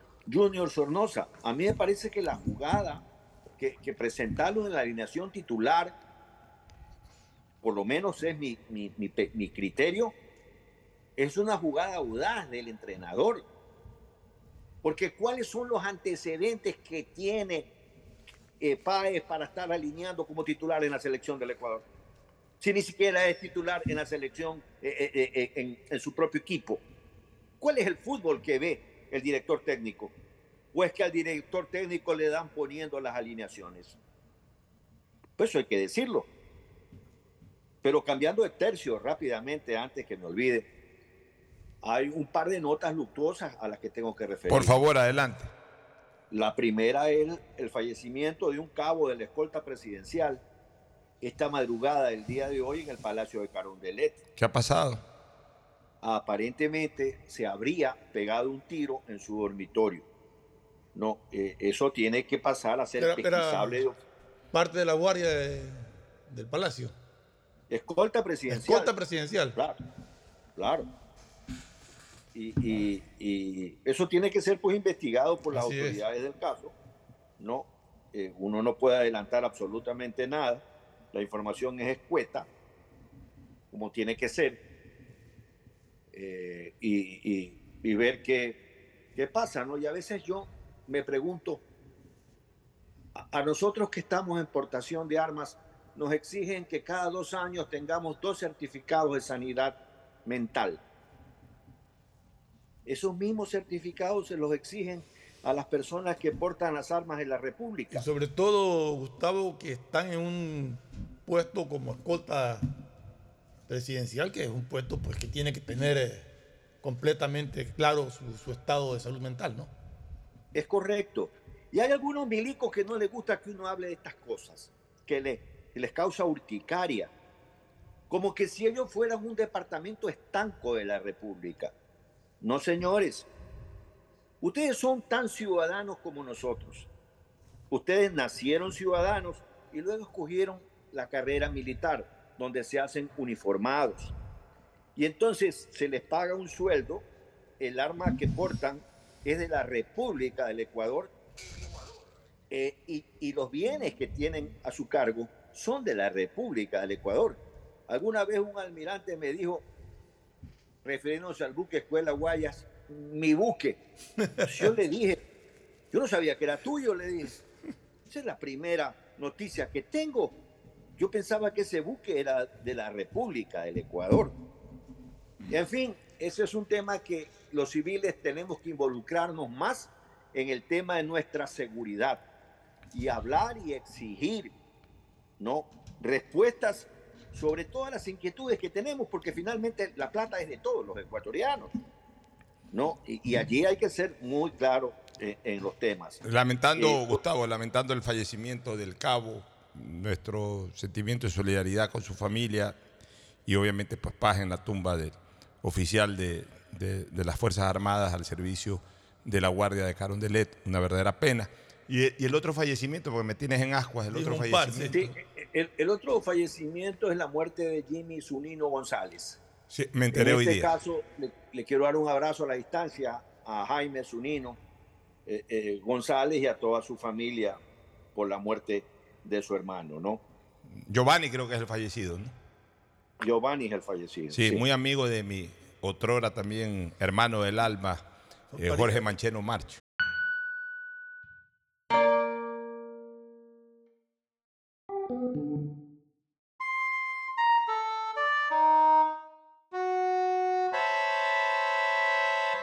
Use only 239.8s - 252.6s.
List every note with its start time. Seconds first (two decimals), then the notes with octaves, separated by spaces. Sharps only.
240.00 F#6
241.90 A#3 D5
244.89 G4
245.10 B3
245.35 D3
246.60 C6
247.38 A#5
247.68 A4
248.16 D5
248.51 D#4
249.72 F#4
250.73 C5 C#5 E5 A5 B5